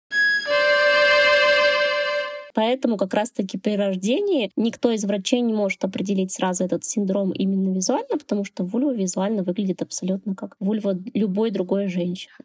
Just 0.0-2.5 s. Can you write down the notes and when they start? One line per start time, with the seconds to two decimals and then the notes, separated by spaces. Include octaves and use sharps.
0.12 G#6
0.48 C5 D5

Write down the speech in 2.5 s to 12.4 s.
Поэтому как раз-таки при рождении никто из врачей не может определить сразу этот синдром именно визуально, потому что вульва визуально выглядит абсолютно как вульва любой другой женщины.